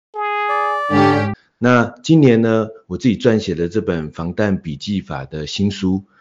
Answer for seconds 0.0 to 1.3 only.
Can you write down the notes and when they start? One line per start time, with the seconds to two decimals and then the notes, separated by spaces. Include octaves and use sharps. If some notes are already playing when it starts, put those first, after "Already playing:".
0.15 G#4
0.49 D5
0.91 G#2 D3 C#4 G4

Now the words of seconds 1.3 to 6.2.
那今年呢，我自己撰写了这本防弹笔记法的新书。